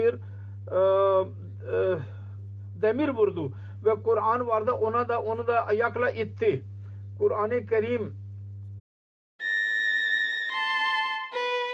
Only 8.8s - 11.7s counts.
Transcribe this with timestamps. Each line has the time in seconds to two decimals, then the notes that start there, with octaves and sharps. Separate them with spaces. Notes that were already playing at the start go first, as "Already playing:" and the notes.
9.41 A6 A#6
10.51 A5 C6
11.33 B4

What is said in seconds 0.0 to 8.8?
bir e, e, demir vurdu ve Kur'an vardı ona da onu da ayakla itti. Kur'an-ı Kerim